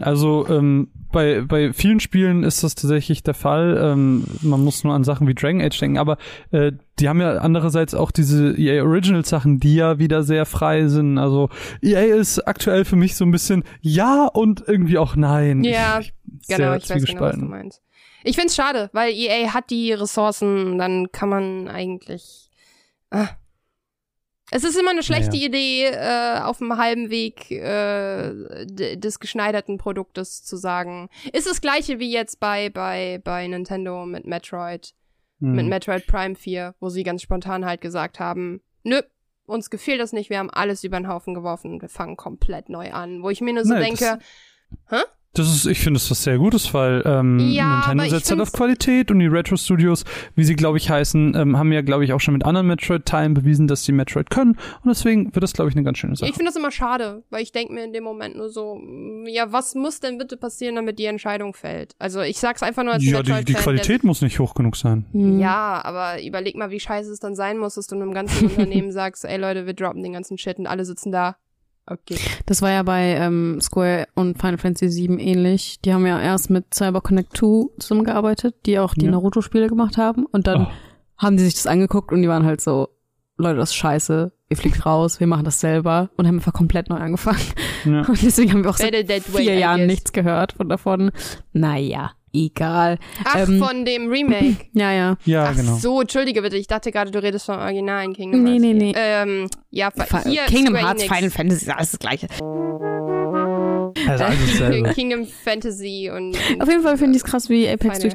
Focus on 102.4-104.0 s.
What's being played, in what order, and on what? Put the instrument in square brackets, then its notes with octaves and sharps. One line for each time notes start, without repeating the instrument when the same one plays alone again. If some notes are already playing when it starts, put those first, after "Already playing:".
Already playing: [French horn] D#3
[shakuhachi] E4
[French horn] D#3 [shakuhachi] G#4
[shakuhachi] F#4
[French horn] F#3 [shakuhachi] D#4
[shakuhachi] F#4
E4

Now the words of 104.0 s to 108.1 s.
Also alles Kingdom, dasselbe. Kingdom Fantasy und, und Auf jeden Fall finde ich es krass, wie Apex Final durch